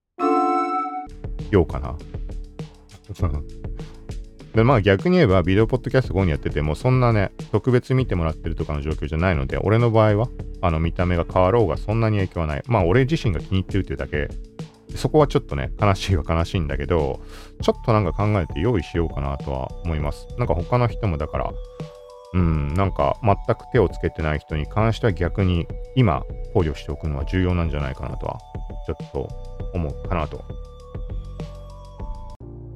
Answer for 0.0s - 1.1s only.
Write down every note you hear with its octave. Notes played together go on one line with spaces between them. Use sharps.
C#4 D4 F4 A4 F#5 E6